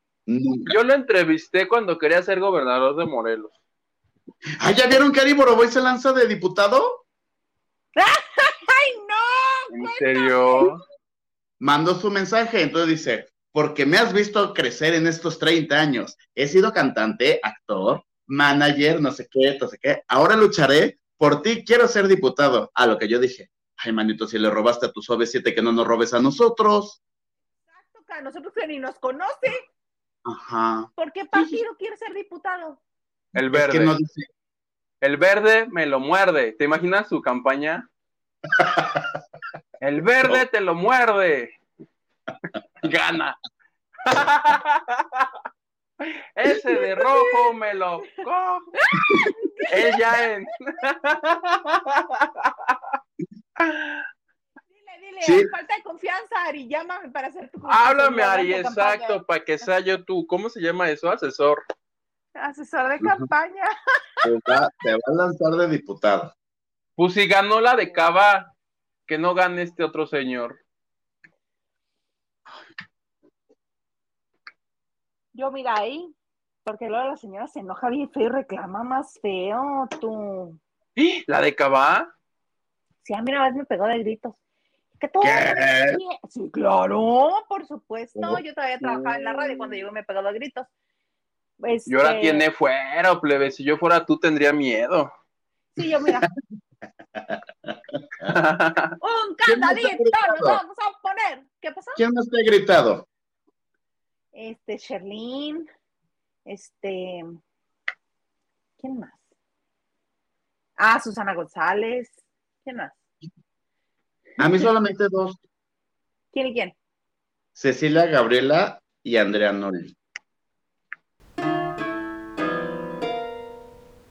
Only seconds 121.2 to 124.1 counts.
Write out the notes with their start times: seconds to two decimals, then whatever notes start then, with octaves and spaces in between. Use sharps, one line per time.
121.38 D#3 F4
121.78 A3 E4
122.37 E3 F3 G3 B3 D#4
123.02 A#4 F5